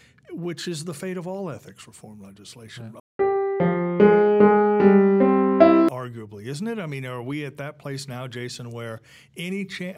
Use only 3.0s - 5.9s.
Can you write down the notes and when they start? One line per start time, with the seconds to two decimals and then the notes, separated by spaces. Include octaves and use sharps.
3.19 G4
3.60 F3
4.00 G#3
4.40 G#3
4.80 G3
5.20 C4
5.60 E4